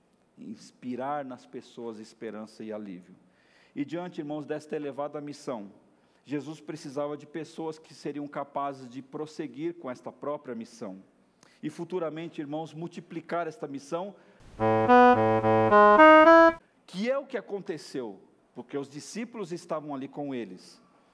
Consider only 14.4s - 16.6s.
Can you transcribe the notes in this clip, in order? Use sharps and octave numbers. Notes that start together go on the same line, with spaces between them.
A2
B3
A2
A2
G#3
D#4
E4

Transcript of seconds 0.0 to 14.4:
Inspirar nas pessoas esperança e alívio. E diante, irmãos, desta elevada missão, Jesus precisava de pessoas que seriam capazes de prosseguir com esta própria missão. E futuramente, irmãos, multiplicar esta missão